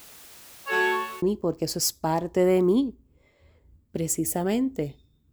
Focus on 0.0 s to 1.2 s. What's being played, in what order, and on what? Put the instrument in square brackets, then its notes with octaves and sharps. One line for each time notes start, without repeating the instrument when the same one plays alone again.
[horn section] A3 F#4 A4 C#5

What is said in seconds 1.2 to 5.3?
mí porque eso es parte de mí, precisamente.